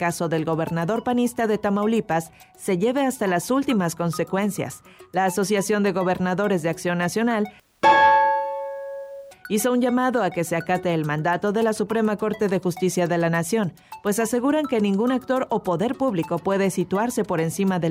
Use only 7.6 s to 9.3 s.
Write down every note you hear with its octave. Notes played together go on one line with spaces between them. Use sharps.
C#5 A5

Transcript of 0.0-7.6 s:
caso del gobernador panista de Tamaulipas se lleve hasta las últimas consecuencias. La Asociación de Gobernadores de Acción Nacional